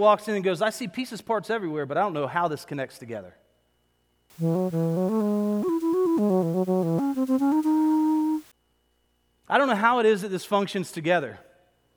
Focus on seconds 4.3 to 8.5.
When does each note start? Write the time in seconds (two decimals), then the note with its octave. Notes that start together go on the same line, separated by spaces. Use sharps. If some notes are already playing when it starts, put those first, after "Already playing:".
4.39 E3
4.55 F#3
4.71 E3
4.97 F#3
5.09 A3
5.21 G#3
5.63 F#4
5.69 E4
5.81 E4
5.94 F#4
6.06 E4
6.18 G#3
6.30 F#3
6.43 E3
6.54 F#3
6.66 F#3
6.83 E3
6.99 C#4
7.15 C4
7.28 C4
7.39 C#4
7.52 D#4
7.64 D#4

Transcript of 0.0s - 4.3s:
walks in and goes, I see pieces, parts everywhere, but I don't know how this connects together.